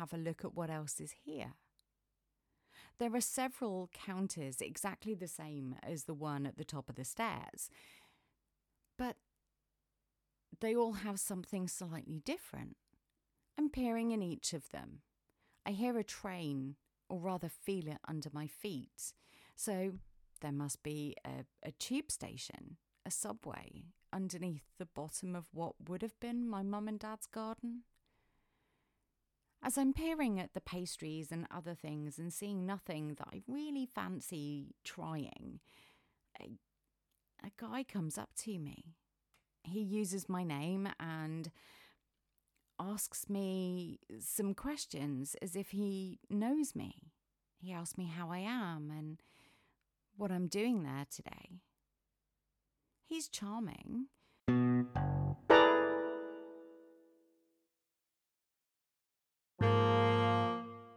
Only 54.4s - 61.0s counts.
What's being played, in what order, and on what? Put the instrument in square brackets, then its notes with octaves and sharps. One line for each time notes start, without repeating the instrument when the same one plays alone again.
[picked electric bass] B2
F#1
[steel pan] E4 G#4 A4 B4 D5 A#5
[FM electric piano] G#2 [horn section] F3 A#3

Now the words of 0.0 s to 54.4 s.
have a look at what else is here. There are several counters exactly the same as the one at the top of the stairs, but they all have something slightly different. I'm peering in each of them. I hear a train, or rather feel it under my feet, so there must be a, a tube station, a subway, underneath the bottom of what would have been my mum and dad's garden. As I'm peering at the pastries and other things and seeing nothing that I really fancy trying, a, a guy comes up to me. He uses my name and asks me some questions as if he knows me. He asks me how I am and what I'm doing there today. He's charming,